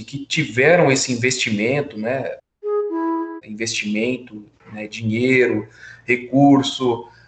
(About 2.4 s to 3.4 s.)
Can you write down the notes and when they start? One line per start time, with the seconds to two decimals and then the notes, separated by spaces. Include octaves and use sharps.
2.63 G#4
2.89 E4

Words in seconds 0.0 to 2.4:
que tiveram esse investimento, né,